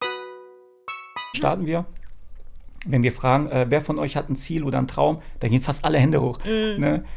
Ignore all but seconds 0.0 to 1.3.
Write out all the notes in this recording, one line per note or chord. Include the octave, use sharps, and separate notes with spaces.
F#4 B4 B5 D#6
C#6 E6
B5 D#6